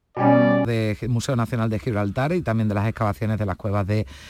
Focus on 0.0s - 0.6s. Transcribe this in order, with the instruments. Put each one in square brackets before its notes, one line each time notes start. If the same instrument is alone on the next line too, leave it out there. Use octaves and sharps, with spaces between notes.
[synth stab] B2 G3 C#4 [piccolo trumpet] D5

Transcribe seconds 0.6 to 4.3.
de, Museo Nacional de Gibraltar y también de las excavaciones de las cuevas de